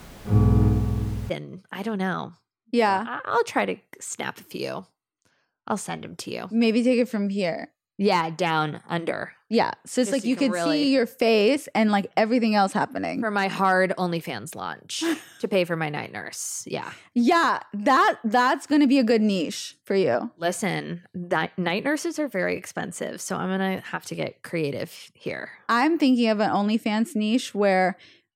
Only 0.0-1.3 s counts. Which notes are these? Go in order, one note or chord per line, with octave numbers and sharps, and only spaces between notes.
B1 G#2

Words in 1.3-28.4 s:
And I don't know. Yeah. I'll try to snap a few. I'll send them to you. Maybe take it from here. Yeah, down under Yeah. So it's Just like so you you can could really- see your face and like everything else happening. for my hard OnlyFans launch to pay for my night nurse. Yeah. yeah, that that's gonna be a good niche for you. Listen, night, night nurses are very expensive, so I'm gonna have to get creative here. I'm thinking of an OnlyFans niche where